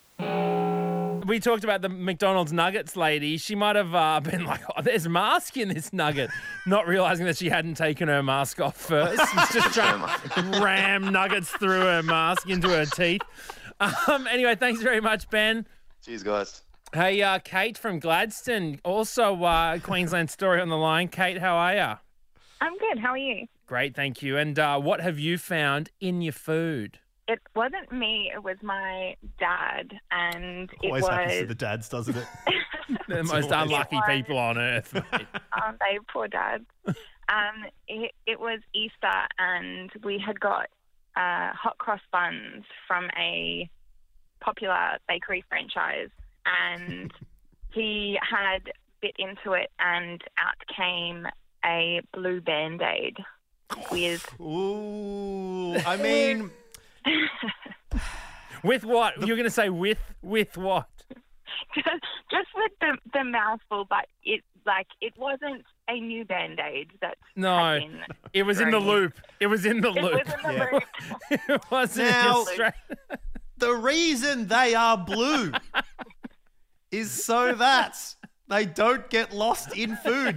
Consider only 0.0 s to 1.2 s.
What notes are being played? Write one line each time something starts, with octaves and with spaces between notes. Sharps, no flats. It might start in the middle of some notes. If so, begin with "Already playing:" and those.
F3 G#4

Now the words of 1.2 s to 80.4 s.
We talked about the McDonald's nuggets lady. She might have uh, been like, "Oh, there's mask in this nugget," not realizing that she hadn't taken her mask off first. She's just trying to ram nuggets through her mask into her teeth. Um, anyway, thanks very much, Ben. Cheers, guys. Hey, uh, Kate from Gladstone, also uh, Queensland story on the line. Kate, how are you? I'm good. How are you? Great, thank you. And uh, what have you found in your food? It wasn't me. It was my dad, and it Always happens to was the dads, doesn't it? The most always- unlucky people on earth. mate. um, they poor dads. Um, it, it was Easter, and we had got uh, hot cross buns from a popular bakery franchise, and he had bit into it, and out came a blue band aid with Ooh, I mean, with what? You're going to say with with what? just, just with the the mouthful, but it like it wasn't a new band aid that No, it was in the loop. It was in the It loop. was in the Yeah. loop. it wasn't Now- straight. the reason they are blue is so that they don't get lost in food.